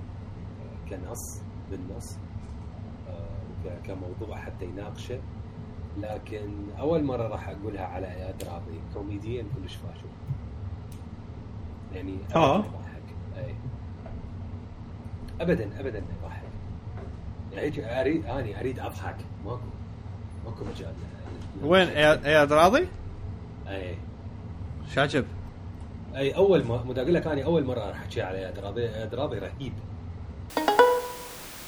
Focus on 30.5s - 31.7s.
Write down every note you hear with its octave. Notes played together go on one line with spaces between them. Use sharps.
D#4
G#4
B4